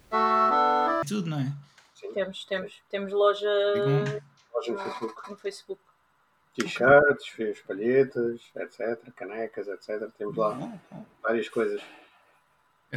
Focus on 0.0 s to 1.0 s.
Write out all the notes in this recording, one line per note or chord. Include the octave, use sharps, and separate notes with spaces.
A3 F#4 A4 E5
B3 D4 A4
E4 D5